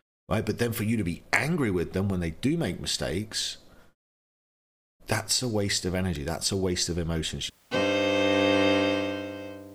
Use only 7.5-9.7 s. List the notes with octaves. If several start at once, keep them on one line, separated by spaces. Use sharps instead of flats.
G2 D#4 C5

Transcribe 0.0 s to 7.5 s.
Right? But then for you to be angry with them when they do make mistakes, that's a waste of energy. That's a waste of emotions.